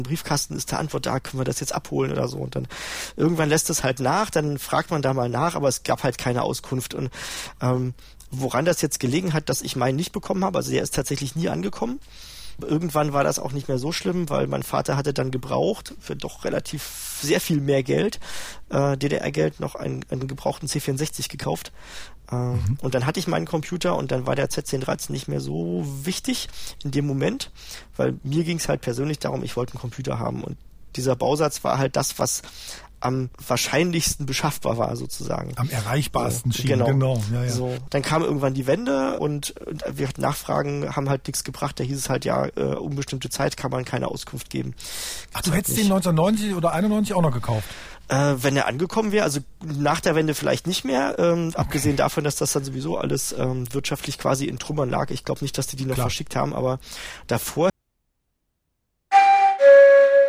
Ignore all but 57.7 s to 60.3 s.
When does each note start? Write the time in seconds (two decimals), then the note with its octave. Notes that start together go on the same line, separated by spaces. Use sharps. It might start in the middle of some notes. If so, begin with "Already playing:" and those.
59.13 G5
59.60 C#5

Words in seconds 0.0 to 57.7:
im Briefkasten ist der Antwort da, können wir das jetzt abholen oder so. Und dann irgendwann lässt es halt nach, dann fragt man da mal nach, aber es gab halt keine Auskunft. Und ähm, woran das jetzt gelegen hat, dass ich meinen nicht bekommen habe, also der ist tatsächlich nie angekommen. Irgendwann war das auch nicht mehr so schlimm, weil mein Vater hatte dann gebraucht für doch relativ sehr viel mehr Geld, äh, DDR-Geld, noch einen, einen gebrauchten C64 gekauft. Äh, Und dann hatte ich meinen Computer und dann war der Z1013 nicht mehr so wichtig in dem Moment, weil mir ging es halt persönlich darum, ich wollte einen Computer haben und dieser Bausatz war halt das, was am wahrscheinlichsten beschaffbar war sozusagen. Am erreichbarsten schien, genau. genau. Ja, ja. So, dann kam irgendwann die Wende und, und wir hatten Nachfragen haben halt nichts gebracht. Da hieß es halt, ja, äh, unbestimmte Zeit kann man keine Auskunft geben. Ach, du hättest den 1990 oder 91 auch noch gekauft. Äh, wenn er angekommen wäre, also nach der Wende vielleicht nicht mehr, ähm, abgesehen davon, dass das dann sowieso alles ähm, wirtschaftlich quasi in Trümmern lag. Ich glaube nicht, dass die die noch Klar. verschickt haben, aber davor